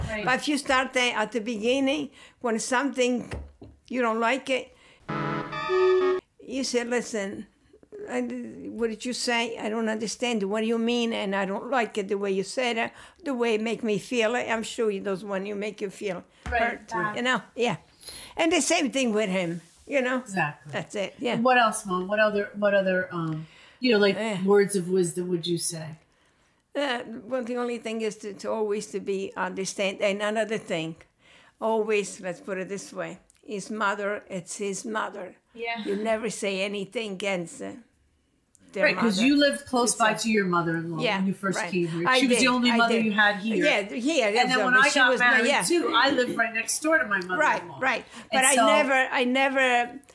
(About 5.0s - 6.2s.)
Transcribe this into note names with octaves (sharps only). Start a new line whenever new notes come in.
D3 E3 G#3
D#5 A5 D6
F#4
C#4 F#4 D#5